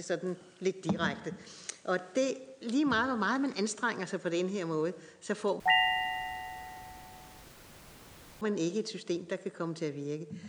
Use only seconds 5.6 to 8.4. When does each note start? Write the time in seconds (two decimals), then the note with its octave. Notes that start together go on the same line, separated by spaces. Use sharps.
5.66 F#5 A5 A#6 B6 F7